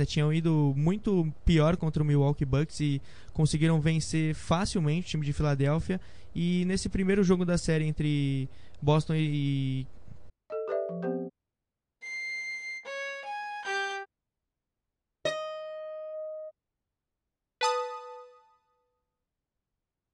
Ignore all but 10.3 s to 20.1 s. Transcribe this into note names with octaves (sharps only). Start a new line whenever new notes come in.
A4 D#5
G4 B4 D5 E5
F3
B3 C4 G4 C5
C7
C#5
G#5
G4 G6
D#5
B4 A5 D#6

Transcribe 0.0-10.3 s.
tinham ido muito pior contra o Milwaukee Bucks e conseguiram vencer facilmente o time de Filadélfia. E nesse primeiro jogo da série entre Boston e.